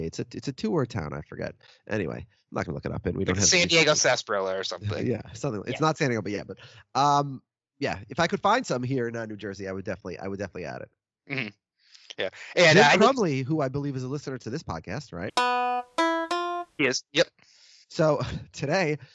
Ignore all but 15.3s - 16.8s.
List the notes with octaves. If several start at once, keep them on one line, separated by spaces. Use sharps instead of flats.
B3
E4
F4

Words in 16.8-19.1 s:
Yes. Yep. So today,